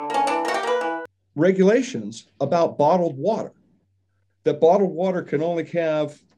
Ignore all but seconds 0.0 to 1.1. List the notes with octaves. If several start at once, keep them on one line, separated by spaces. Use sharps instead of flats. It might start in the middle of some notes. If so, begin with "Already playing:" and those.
Already playing: D3
A#3 C#4
E3 D4
A#3 F#4
G4
A#3 B4
E3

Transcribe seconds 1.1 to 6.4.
regulations about bottled water. That bottled water can only have